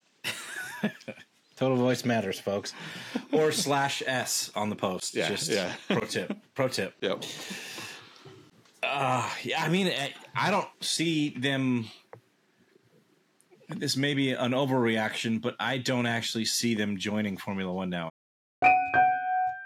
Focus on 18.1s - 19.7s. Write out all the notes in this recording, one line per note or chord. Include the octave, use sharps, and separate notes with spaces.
F#5 D7 D#7
F#5 G6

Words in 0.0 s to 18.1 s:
Total voice matters, folks. Or slash S on the post. Yeah, Just yeah. pro tip. Pro tip. Yep. Uh, yeah, I mean, I- I don't see them. This may be an overreaction, but I don't actually see them joining Formula One now,